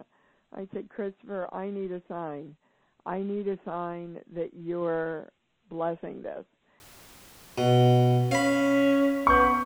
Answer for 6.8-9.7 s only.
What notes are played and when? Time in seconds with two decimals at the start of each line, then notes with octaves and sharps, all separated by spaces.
7.58 B2
8.31 C#4 F5 B5
9.27 B3 C#6 G6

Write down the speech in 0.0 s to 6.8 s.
I, I said, Christopher, I need a sign. I need a sign that you're blessing this.